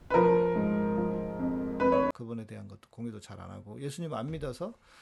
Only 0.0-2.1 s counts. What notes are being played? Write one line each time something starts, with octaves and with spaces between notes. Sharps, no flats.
B4
F3 A#4
G#2
F3
F2
F2 B4
C#5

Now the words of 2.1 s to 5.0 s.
그분에 대한 것도 공유도 잘 안 하고 예수님 안 믿어서